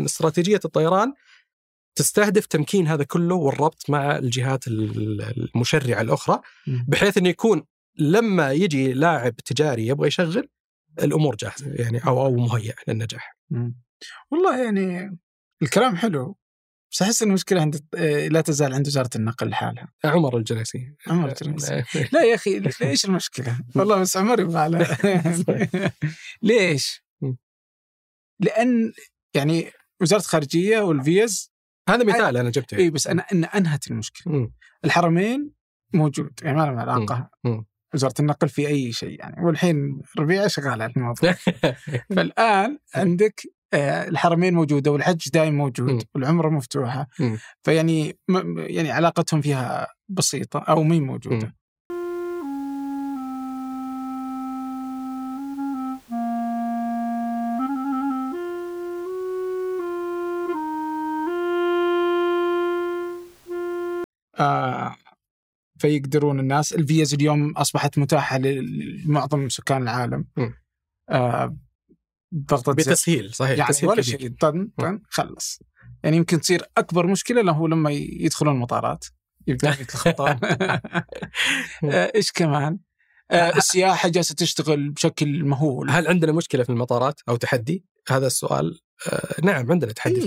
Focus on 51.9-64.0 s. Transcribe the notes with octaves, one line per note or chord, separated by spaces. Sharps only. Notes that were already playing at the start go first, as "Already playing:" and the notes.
Already playing: F4
C#4
C4
C#4
C#4
C4
A#3
C4
C#4
C4
C#4
C4
C#4
C4
F4
F#4
F4
F4
D#4
F4
F4